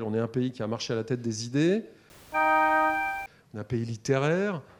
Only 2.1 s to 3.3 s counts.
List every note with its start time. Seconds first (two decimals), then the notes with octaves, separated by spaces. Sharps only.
2.35 D#4 G5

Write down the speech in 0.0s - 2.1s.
On est un pays qui a marché à la tête des idées,